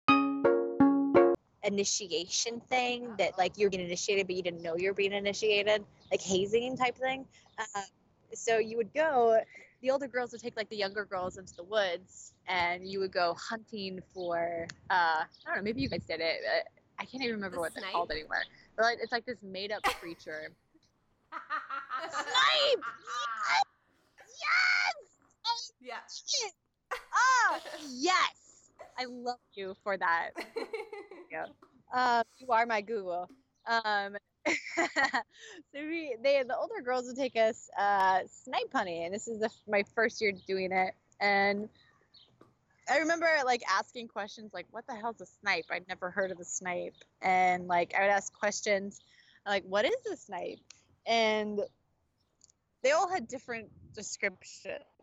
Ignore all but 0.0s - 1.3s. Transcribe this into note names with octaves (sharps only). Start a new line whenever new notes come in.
C#4 D#6
F4 A#4 C#5
C#4
F4 A#4 C#5